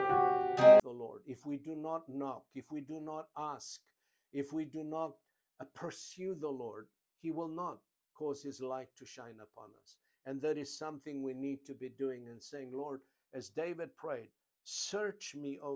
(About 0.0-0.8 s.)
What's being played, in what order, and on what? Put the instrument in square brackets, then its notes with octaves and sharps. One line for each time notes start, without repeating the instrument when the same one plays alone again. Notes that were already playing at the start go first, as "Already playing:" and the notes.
Already playing: [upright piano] G4
F#4
[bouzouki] G#3 C4 D#4 G#4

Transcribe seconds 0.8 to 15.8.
the Lord, if we do not knock, if we do not ask, if we do not uh, pursue the Lord, He will not cause His light to shine upon us. And that is something we need to be doing and saying, Lord, as David prayed, Search me, O